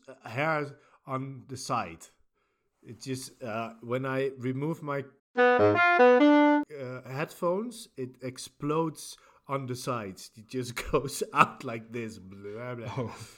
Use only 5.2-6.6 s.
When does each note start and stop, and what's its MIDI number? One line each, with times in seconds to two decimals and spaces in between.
5.37 5.57 59
5.60 5.71 44
5.75 5.96 65
5.98 6.16 59
6.19 6.57 62